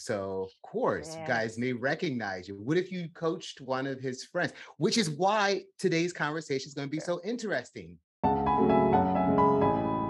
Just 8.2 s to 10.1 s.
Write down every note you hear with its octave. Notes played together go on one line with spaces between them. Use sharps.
C#2 F#5 A5
G#5 B5
C#3 F#3 A3
E5 G#5
F#2 F#5 A5
E5 G#5
C#3 G#3
G#5 B5
A1 G#5 B5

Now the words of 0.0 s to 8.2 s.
So, of course, you guys may recognize you. What if you coached one of his friends? Which is why today's conversation is going to be so interesting.